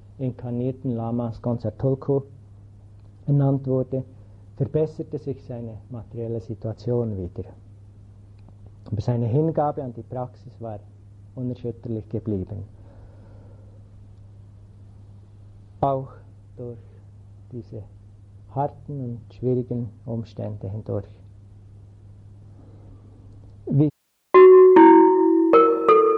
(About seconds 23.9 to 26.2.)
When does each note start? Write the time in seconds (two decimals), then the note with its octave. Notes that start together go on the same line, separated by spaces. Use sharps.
24.34 F#4
24.76 E4
25.53 A#4
25.89 A4